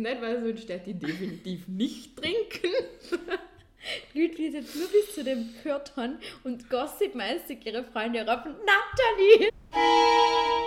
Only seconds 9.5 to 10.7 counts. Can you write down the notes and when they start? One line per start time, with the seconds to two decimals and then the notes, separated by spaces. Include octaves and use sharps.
9.75 E4 A#4 G#5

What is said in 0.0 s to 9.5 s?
nicht, weil sonst hätte ich definitiv nicht trinken. Leute, die jetzt nur bis zu dem gehört haben und gossipmäßig ihre Freunde rufen, Nathalie